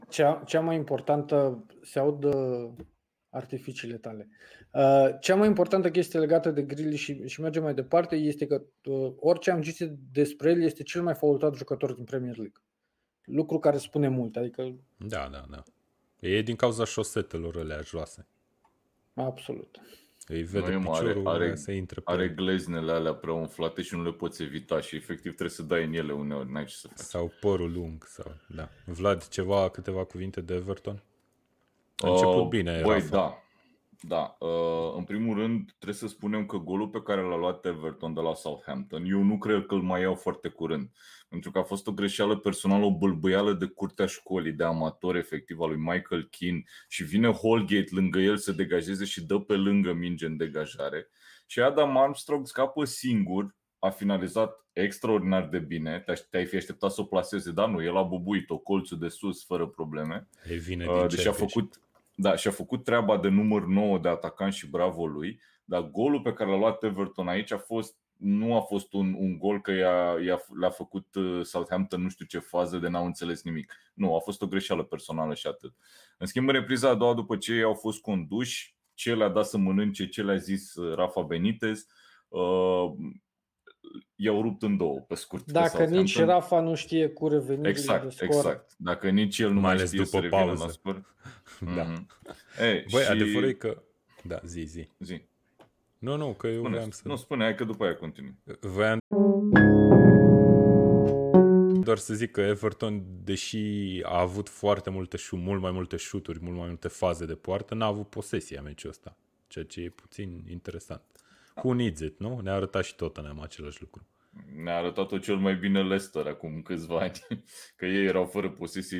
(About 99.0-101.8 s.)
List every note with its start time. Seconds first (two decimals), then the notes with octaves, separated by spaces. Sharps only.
99.13 G3 G#3
99.52 C#2 G#2 C#3 G#6
99.91 B2 F3 G3
101.34 F#3 F#4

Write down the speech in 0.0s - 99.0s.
Cea, cea mai importantă, se aud uh, artificiile tale. Uh, cea mai importantă chestie legată de Grealish și, și mergem mai departe este că uh, orice am zis despre el este cel mai faultat jucător din Premier League. Lucru care spune mult, adică Da, da, da. E din cauza șosetelor alea joase. absolut. Îi vede Nu e mare, piciorul, are- are, să intre pe Are gleznele alea prea umflate și nu le poți evita și efectiv trebuie să dai în ele uneori, n-ai ce să faci. sau părul lung. Sau, da. Vlad, ceva, câteva cuvinte de Everton? A început Uh, bine, Băi, Rafa. da. Da, uh, în primul rând trebuie să spunem că golul pe care l-a luat Everton de la Southampton, eu nu cred că îl mai iau foarte curând, pentru că a fost o greșeală personală, o bâlbâială de curtea școlii, de amator efectiv al lui Michael Keane și vine Holgate lângă el să degajeze și dă pe lângă minge în degajare și Adam Armstrong scapă singur, a finalizat extraordinar de bine, te-ai- te-ai fi așteptat să o plaseze, dar nu, el a bubuit-o colțul de sus fără probleme. E vine din Uh, Deci a Chelsea. făcut, da, și-a făcut treaba de număr 9 de atacant și bravo lui, dar golul pe care l-a luat Everton aici a fost nu a fost un, un gol că i-a, i-a, le-a făcut uh, Southampton nu știu ce fază de n-au înțeles nimic. Nu, a fost o greșeală personală și atât. În schimb, în repriza a doua, după ce ei au fost conduși, ce le-a dat să mănânce, ce le-a zis uh, Rafa Benitez, uh, i-au rupt în două, pe scurt. pe Dacă Southampton. nici Rafa nu știe cu revenirile de Exact, scor, exact. Dacă nici el nu Mai mai, ales știe să după revină pauză. la scor. Da. Mhm. Ei, Băi, și... adevărul e că... Da, zi, zi. Zi. Nu, nu, că eu Spune, voiam să... Nu, spune, hai că după aia continui. Voiam